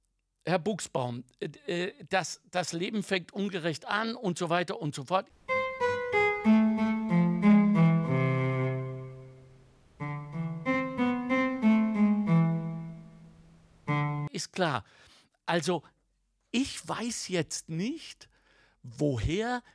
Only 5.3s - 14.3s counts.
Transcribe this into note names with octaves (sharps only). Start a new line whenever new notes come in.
C5
B4
G#4
A3
A3
F3
G#3
E3
C3
D3
E3
C4
B3
C4
A3
G#3
E3
D3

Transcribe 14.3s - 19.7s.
ist klar. Also ich weiß jetzt nicht, woher